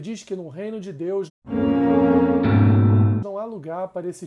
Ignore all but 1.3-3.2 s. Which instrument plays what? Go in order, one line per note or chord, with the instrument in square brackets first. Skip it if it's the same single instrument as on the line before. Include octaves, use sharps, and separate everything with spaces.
[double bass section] F2 A#3 C#4
[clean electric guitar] G#2 B2 A3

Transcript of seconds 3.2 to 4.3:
não há lugar para esse